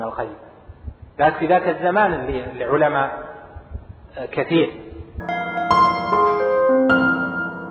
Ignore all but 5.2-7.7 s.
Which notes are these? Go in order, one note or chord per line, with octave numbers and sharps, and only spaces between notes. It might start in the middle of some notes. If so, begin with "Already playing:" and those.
Already playing: G#6
F5
F5
C6
F5
G#4 C6
C5
C4
F6